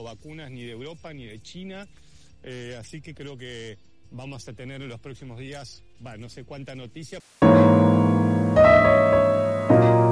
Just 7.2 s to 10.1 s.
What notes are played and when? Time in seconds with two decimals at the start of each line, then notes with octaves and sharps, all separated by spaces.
7.42 G#2 E3 A#3 C#5
8.56 D#5
8.64 E5
8.71 D#5
8.85 C#5
9.13 C#5
9.69 A#2 F#3 A#3 D#5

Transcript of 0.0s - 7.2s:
vacunas ni de Europa ni de China, eh, así que creo que vamos a tener en los próximos días, va, no sé cuánta noticia,